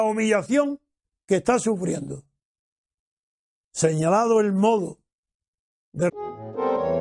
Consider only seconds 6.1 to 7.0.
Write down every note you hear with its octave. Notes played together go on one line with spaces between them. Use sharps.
E2 B2 G#4
A2
G3 B3 C4 A4 A#4 C5
E2 E3 C#5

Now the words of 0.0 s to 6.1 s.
humillación que está sufriendo. Señalado el modo de